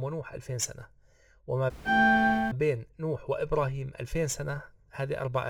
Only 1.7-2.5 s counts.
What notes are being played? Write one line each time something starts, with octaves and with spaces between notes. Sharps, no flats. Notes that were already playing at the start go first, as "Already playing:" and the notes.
A3 G5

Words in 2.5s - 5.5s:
بين نوح وإبراهيم ألفين سنة هذه أربع